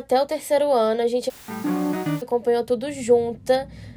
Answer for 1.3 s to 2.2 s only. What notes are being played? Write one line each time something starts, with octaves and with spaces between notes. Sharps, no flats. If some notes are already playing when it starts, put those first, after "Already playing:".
A2 G3
F2 F3 F#3 D4
F#3 D#4
D#3 D4 D#4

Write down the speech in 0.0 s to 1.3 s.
até o terceiro ano, a gente